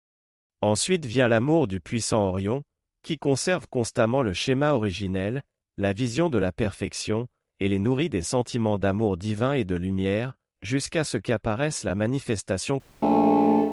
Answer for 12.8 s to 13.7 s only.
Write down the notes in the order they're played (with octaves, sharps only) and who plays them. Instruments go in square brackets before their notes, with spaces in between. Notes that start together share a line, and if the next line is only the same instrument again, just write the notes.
[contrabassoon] A#1 [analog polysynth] A3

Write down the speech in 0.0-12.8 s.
Ensuite vient l'amour du puissant Orion, qui conserve constamment le schéma originel, la vision de la perfection, et les nourrit des sentiments d'amour divin et de lumière, jusqu'à ce qu'apparaisse la manifestation